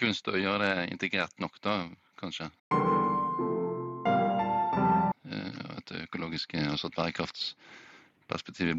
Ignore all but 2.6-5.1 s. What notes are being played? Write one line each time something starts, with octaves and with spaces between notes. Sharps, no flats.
E2 D3 G3 A#3 C6
C3 F3 A3
A#2 G3 A#3 F5
A5
F2 C3 G3 A5